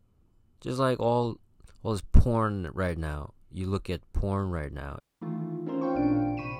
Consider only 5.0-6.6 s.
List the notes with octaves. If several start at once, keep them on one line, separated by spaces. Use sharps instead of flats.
D#3 E3 A3 F4
C4 C#4 F4 A#4 C5
F5 G5 C#6
A1 A#2 D4 D7
A1
C3 B5 C#6 B6 D#7 E7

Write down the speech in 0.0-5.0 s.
Just like all well, it's porn right now. You look at porn right now.